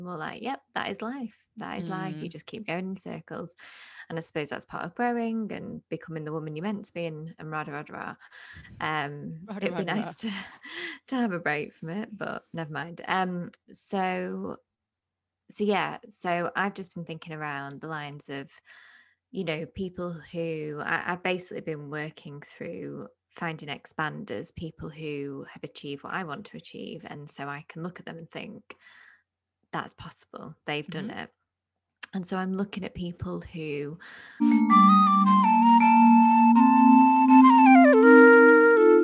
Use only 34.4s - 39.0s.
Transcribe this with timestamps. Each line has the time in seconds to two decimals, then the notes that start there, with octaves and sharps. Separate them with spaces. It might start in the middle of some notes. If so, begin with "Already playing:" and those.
Already playing: A#3 D4
34.52 A3
34.70 G3 D6
34.89 D#6
35.07 D6
35.26 C6
35.44 A#3 A5
35.63 A#5
35.80 A#3 A5
36.55 C4 A5 A#5
37.28 C4 A5
37.43 C6
37.50 A#5
37.58 A5
37.66 G5
37.75 F5
37.85 D5
37.93 A4
38.03 D#4 A#4
38.77 F4 A4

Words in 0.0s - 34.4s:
more like, yep, that is life. That is mm. life. You mm. just keep going in circles. And I suppose that's part of growing and becoming the woman you're meant to be, and, and rah, rah, rah. Um, rada, it'd be rada. nice to, to have a break from it, but never mind. Um, so, so yeah, so I've just been thinking around the lines of, you know, people who I, I've basically been working through finding expanders, people who have achieved what I want to achieve. And so I can look at them and think, that's possible. They've done mm-hmm. it. And so I'm looking at people who